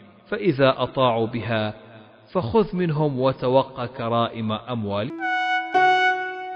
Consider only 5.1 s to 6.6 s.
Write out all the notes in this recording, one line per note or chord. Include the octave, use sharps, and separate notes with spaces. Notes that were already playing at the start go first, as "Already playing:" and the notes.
Already playing: E4
F#5
F#4 F#5